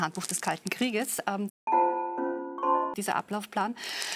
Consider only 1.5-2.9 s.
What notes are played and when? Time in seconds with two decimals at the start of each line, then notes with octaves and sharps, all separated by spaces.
1.67 A5
1.72 F4 C5 F#5 A#5
2.18 C#4 F4 C5
2.58 C#6
2.63 C#4 F4 C5 A5 C6
2.74 D#5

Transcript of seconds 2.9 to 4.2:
dieser Ablaufplan.